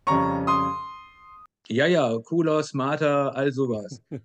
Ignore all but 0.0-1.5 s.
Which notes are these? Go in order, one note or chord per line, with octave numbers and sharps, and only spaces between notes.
F2 C#3 G3 C#4 A#5 C#6
C6 D#6